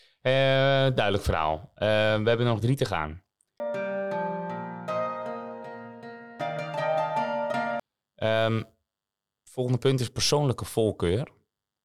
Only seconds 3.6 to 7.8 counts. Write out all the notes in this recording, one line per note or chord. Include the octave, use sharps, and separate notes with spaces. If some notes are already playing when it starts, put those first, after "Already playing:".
Already playing: A#3 D5
G3
F3
A#2
A#2 C5 D#5
A#3
A#3
A#3
D#3 D5 F5
D5 F5
A5
D#3 D#5 G5
F5 A5
A#3 D5 F5
D#5
A#3 D5 F5